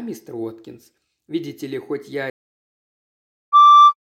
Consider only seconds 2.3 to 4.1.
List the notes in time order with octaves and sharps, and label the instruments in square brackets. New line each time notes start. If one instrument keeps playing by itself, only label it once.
[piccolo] D6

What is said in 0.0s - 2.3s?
мистер Уоткинс. Видите ли, хоть я